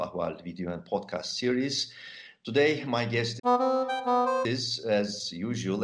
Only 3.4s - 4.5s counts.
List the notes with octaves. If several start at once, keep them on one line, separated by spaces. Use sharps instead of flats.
B3
C4
G5
B3
C5